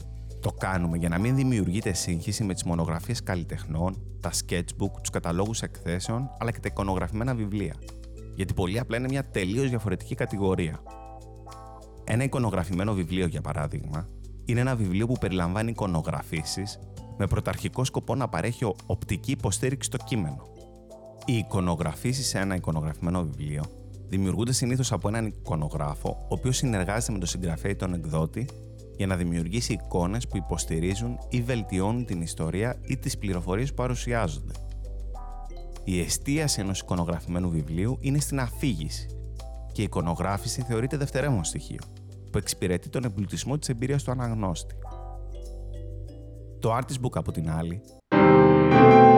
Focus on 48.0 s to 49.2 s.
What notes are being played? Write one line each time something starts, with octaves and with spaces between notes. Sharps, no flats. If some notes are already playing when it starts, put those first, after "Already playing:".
E2 C3 D#3 G3 C4
B2 A3 C4 G5
G5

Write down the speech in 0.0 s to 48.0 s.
Το κάνουμε για να μην δημιουργείται σύγχυση με τις μονογραφίες καλλιτεχνών, τα sketchbook, τους καταλόγους εκθέσεων, αλλά και τα εικονογραφημένα βιβλία. Γιατί πολύ απλά είναι μια τελείως διαφορετική κατηγορία. Ένα εικονογραφημένο βιβλίο, για παράδειγμα, είναι ένα βιβλίο που περιλαμβάνει εικονογραφήσεις με πρωταρχικό σκοπό να παρέχει οπτική υποστήριξη στο κείμενο. Οι εικονογραφήσεις σε ένα εικονογραφημένο βιβλίο δημιουργούνται συνήθως από έναν εικονογράφο, ο οποίος συνεργάζεται με τον συγγραφέα ή τον εκδότη για να δημιουργήσει εικόνες που υποστηρίζουν ή βελτιώνουν την ιστορία ή τις πληροφορίες που παρουσιάζονται. Η εστίαση ενός εικονογραφημένου βιβλίου είναι στην αφήγηση και η εικονογράφηση θεωρείται δευτερεύον στοιχείο, που εξυπηρετεί τον εμπλουτισμό της εμπειρίας του αναγνώστη. Το Artist Book, από την άλλη,